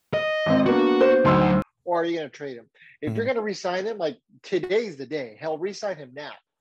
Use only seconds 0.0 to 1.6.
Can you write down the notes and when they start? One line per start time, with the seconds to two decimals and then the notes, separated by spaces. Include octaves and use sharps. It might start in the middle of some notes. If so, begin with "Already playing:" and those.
0.14 D#5
0.46 G#1 C4
0.66 A#3 B3 D4 F#4
1.01 C5
1.25 D2 F#3 D#4 C6 E6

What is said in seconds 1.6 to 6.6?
or are you going to trade him? If mm-hmm. you're going to re-sign him, like today's the day. Hell, re-sign him now.